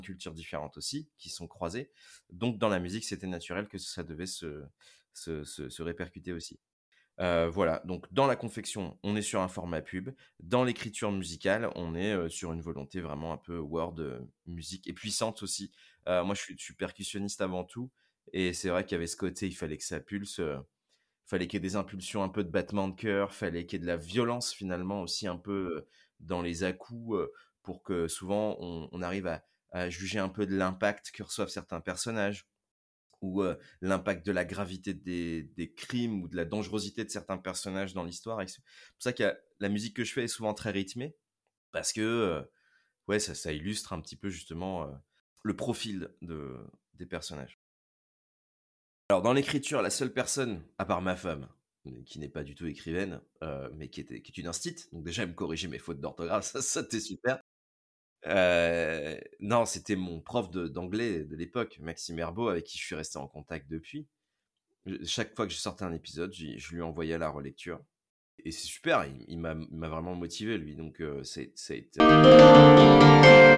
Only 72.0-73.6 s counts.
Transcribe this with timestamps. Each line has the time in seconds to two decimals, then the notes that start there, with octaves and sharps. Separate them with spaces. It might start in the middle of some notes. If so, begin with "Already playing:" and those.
Already playing: A#3 D#4 G4 A#4
72.09 D#3
72.24 C4
72.31 A#3
72.39 D4
72.55 D3
72.77 G3 A#3
73.00 D3 A#4
73.23 G3 A#3 C5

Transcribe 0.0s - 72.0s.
de cultures différentes aussi qui sont croisées. Donc dans la musique, c'était naturel que ça devait se, se, se, répercuter aussi. Euh, voilà, donc dans la confection, on est sur un format pub. Dans l'écriture musicale, on est euh, sur une volonté vraiment un peu word euh, musique et puissante aussi. Euh, moi, je suis percussionniste avant tout. Et c'est vrai qu'il y avait ce côté, il fallait que ça pulse, euh, fallait qu'il y ait des impulsions, un peu de battement de cœur, fallait qu'il y ait de la violence finalement aussi un peu euh, dans les à-coups euh, pour que souvent on, arrive à, juger un peu de l'impact que reçoivent certains personnages. ou euh, l'impact de la gravité des, crimes ou de la dangerosité de certains personnages dans l'histoire. C'est pour ça que la musique que je fais est souvent très rythmée, parce que ouais, ça, ça, illustre un petit peu justement le profil de, des personnages. Alors dans l'écriture, la seule personne, à part ma femme, qui n'est pas du tout écrivaine, mais qui, était, qui est une instite, donc déjà elle me corrigeait mes fautes d'orthographe, ça, ça c'était super. Euh, non, c'était mon prof d'anglais de, l'époque, Maxime Herbeau, avec qui je suis resté en contact depuis. Chaque fois que je sortais un épisode, je lui envoyais la relecture. Et c'est super, il, m'a vraiment motivé, lui. Donc, euh, ça a été